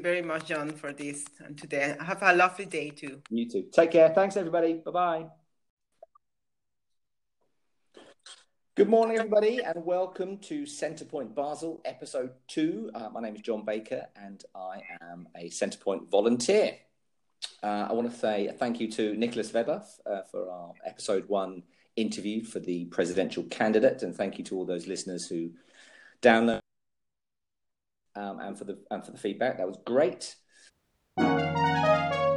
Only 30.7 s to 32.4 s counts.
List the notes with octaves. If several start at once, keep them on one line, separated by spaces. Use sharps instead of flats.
F2 D#3 A#3 C#4 F#5
F5
A#5
F#5
G#5
D#5
F5
C#5